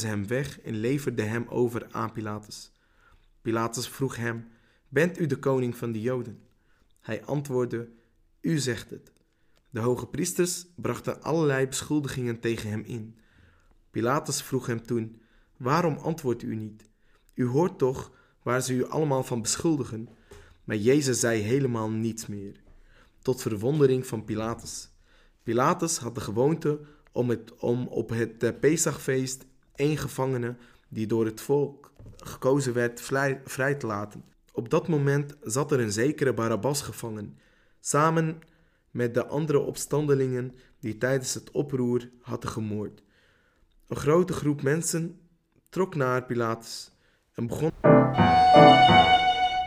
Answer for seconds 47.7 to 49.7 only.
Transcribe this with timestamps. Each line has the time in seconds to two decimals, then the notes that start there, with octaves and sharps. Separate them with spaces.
47.84 C3 E3 A3 D4
48.18 E2 F#5
48.54 C3 E3 A3 D4
48.88 E2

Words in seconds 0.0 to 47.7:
ze hem weg en leverden hem over aan Pilatus. Pilatus vroeg hem: Bent u de koning van de Joden? Hij antwoordde: U zegt het. De hoge priesters brachten allerlei beschuldigingen tegen hem in. Pilatus vroeg hem toen: Waarom antwoordt u niet? U hoort toch waar ze u allemaal van beschuldigen? Maar Jezus zei helemaal niets meer, tot verwondering van Pilatus. Pilatus had de gewoonte om, het, om op het Pesachfeest één gevangene die door het volk gekozen werd vrij, vrij te laten. Op dat moment zat er een zekere Barabbas gevangen, samen met de andere opstandelingen die tijdens het oproer hadden gemoord. Een grote groep mensen trok naar Pilatus en begon